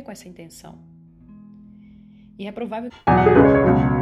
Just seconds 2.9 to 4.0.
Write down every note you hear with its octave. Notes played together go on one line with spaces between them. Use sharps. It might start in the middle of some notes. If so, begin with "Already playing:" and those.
E2 B2 F#3 G#5
F#5
G#4
C#2 C#3 G#3 B4
C#5
C#5
C#2 B2 F#3